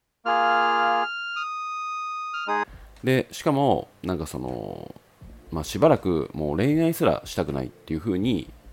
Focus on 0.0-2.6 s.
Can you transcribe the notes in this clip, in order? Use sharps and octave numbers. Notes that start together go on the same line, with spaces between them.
A#3 F4 G#4 F6
D#6
F6
G#3 D#4 G#4 D#6